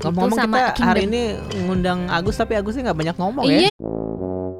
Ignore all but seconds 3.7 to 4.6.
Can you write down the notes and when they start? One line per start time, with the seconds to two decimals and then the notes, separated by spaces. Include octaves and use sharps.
3.80 A1
4.17 F#2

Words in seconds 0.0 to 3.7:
Ngomong-ngomong itu sama kita Kingdom. hari ini ngundang Agus tapi Agusnya nggak banyak ngomong Iya ya.